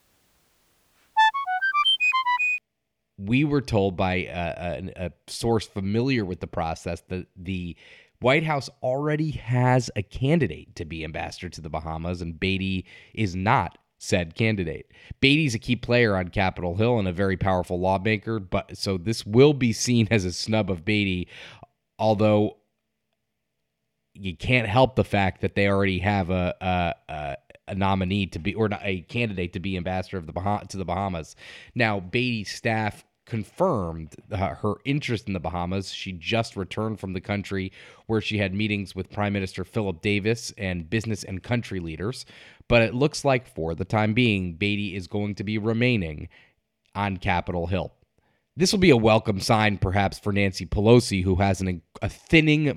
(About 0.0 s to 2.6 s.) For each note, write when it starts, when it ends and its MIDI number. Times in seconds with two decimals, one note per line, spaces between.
1.17 1.28 81
1.34 1.44 85
1.46 1.60 78
1.61 1.73 91
1.73 1.82 86
1.85 1.95 103
2.00 2.11 99
2.13 2.23 84
2.25 2.38 83
2.39 2.55 99